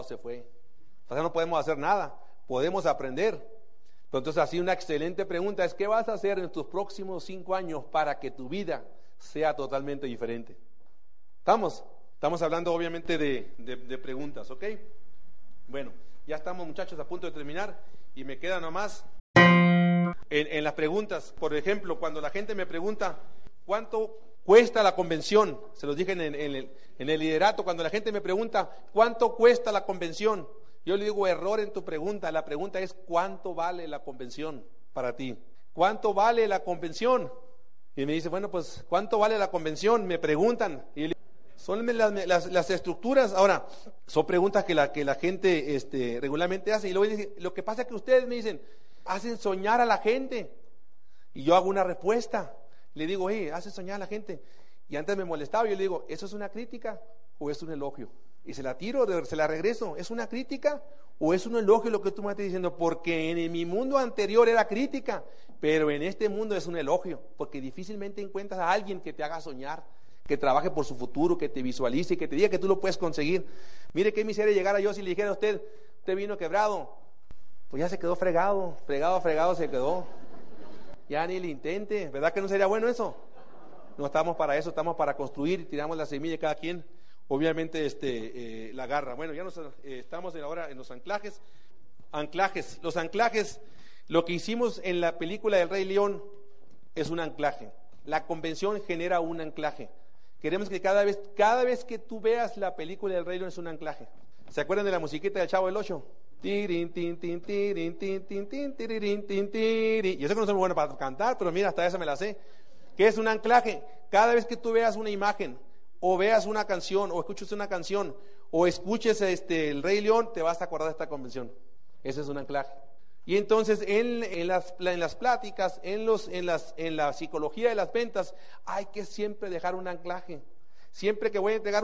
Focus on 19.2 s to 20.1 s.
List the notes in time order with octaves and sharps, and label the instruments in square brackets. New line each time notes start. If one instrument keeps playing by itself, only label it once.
[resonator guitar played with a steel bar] F3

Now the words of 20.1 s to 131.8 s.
en, en las preguntas. Por ejemplo, cuando la gente me pregunta, ¿cuánto cuesta la convención? Se los dije en, en, el, en el liderato, cuando la gente me pregunta, ¿cuánto cuesta la convención? Yo le digo, error en tu pregunta. La pregunta es, ¿cuánto vale la convención para ti? ¿Cuánto vale la convención? Y me dice, bueno, pues, ¿cuánto vale la convención? Me preguntan. Y son las, estructuras, ahora, son preguntas que la, que la gente este, regularmente hace. Y luego lo que pasa es que ustedes me dicen, hacen soñar a la gente. Y yo hago una respuesta. Le digo, hey, hacen soñar a la gente. Y antes me molestaba, yo le digo, ¿eso es una crítica o es un elogio? Y se la tiro, se la regreso. ¿Es una crítica o es un elogio lo que tú me estás diciendo? Porque en mi mundo anterior era crítica, pero en este mundo es un elogio, porque difícilmente encuentras a alguien que te haga soñar, que trabaje por su futuro, que te visualice, que te diga que tú lo puedes conseguir. Mire qué miseria llegara yo si le dijera a usted, usted vino quebrado, pues ya se quedó fregado, fregado, fregado se quedó. Ya ni le intente, ¿verdad que no sería bueno eso? No estamos para eso, estamos para construir tiramos la semilla cada quien obviamente este, eh, la garra. Bueno, ya nos, eh, estamos ahora en los anclajes. Anclajes. Los anclajes, lo que hicimos en la película del Rey León es un anclaje. La convención genera un anclaje. Queremos que cada vez, cada vez que tú veas la película del Rey León es un anclaje. ¿Se acuerdan de la musiquita del Chavo del Ocho? Y yo sé que no soy muy bueno para cantar, pero mira, hasta esa me la sé. ¿Qué es un anclaje? Cada vez que tú veas una imagen, o veas una canción, o escuches una canción, o escuches este, el Rey León, te vas a acordar de esta convención. Ese es un anclaje. Y entonces en, las, en las, pláticas, en, los, las, en la psicología de las ventas, hay que siempre dejar un anclaje. Siempre que voy a entregar